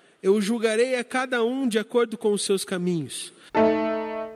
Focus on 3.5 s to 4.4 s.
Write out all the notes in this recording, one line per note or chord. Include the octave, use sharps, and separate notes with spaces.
A3 D#4 A4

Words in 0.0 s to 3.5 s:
eu julgarei a cada um de acordo com os seus caminhos.